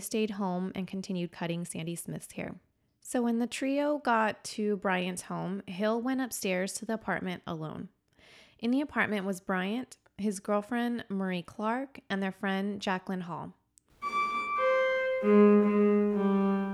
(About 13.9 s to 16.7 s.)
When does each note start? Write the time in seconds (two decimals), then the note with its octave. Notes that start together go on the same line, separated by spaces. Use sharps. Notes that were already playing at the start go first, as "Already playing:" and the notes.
14.04 D6
14.57 C5
15.22 G#3
15.62 G#3
16.13 G3